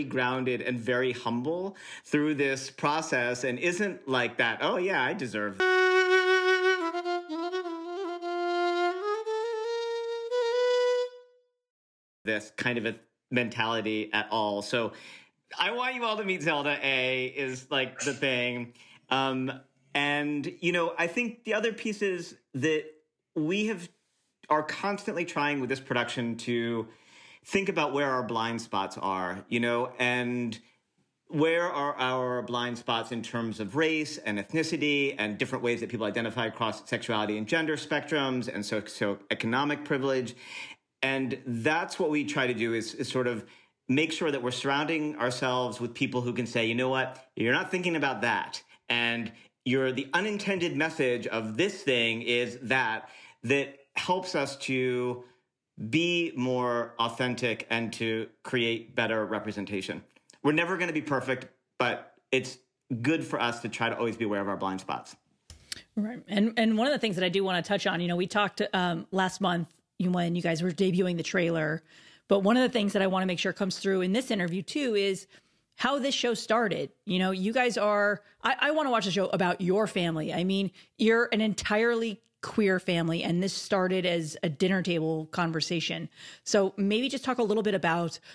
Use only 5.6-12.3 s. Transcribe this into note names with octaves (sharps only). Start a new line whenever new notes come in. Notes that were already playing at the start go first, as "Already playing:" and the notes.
Already playing: F#4
E4
F4
F4
D#4
E4
F4
F#4
F4
E4
F4
G4
E4
F4
F4
F#4
G#4
A4
A4
A#4
A4
A#4
B4
A#4
B4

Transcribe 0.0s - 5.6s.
grounded and very humble through this process and isn't like that, oh yeah, I deserve